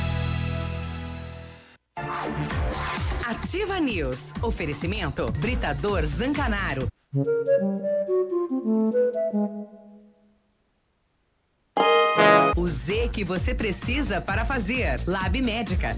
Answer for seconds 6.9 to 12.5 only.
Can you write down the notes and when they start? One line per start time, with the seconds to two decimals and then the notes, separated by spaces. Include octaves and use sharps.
7.13 C#3
7.26 A#4
7.46 C#5
7.60 G3
7.82 D5
8.08 F#4
8.31 F4
8.50 C4
8.64 A3
8.93 B4
9.14 E5
9.32 G#3
11.77 G#4 A#4 D#5 C6
12.17 A#2 C#3 E3 G#3 D#5